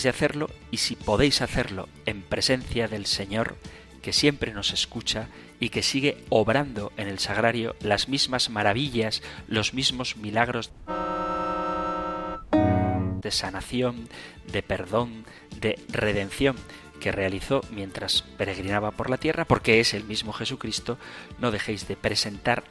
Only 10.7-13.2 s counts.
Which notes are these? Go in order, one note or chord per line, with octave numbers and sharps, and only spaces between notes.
F3 F#3 D#4 E6
F#2 A2 D#4 F#5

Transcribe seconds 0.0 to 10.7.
de hacerlo y si podéis hacerlo en presencia del Señor, que siempre nos escucha y que sigue obrando en el sagrario las mismas maravillas, los mismos milagros